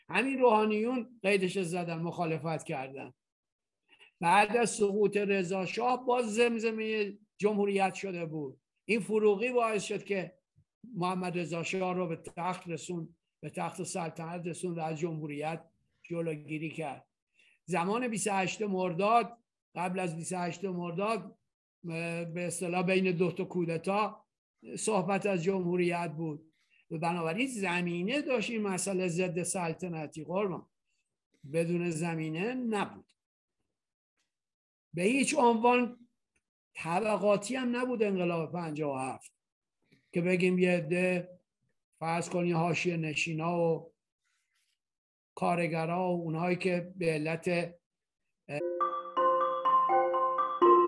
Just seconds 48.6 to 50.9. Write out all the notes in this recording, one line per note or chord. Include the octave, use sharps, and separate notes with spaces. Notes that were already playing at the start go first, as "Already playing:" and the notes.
Already playing: F4 C5
D6
F4 C5 C6
D6
C6
F4 C5 G5
C6
D6
F4 A#4 C6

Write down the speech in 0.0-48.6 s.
همین روحانیون قیدش زدن مخالفت کردن. بعد از سقوط رضا شاه باز زمزمه جمهوریت شده بود. این فروغی باعث شد که محمد رضا شاه رو به تخت رسون به تخت سلطنت رسون و از جمهوریت جلوگیری کرد. زمان 28 مرداد قبل از 28 مرداد به اصطلاح بین دو تا کودتا صحبت از جمهوریت بود. و بنابراین زمینه داشت این مسئله ضد سلطنتی قربان. بدون زمینه نبود. به هیچ عنوان طبقاتی هم نبود انقلاب 57 که بگیم یه عده فرض کنی حاشیه نشینا و کارگرا و اونهایی که به علت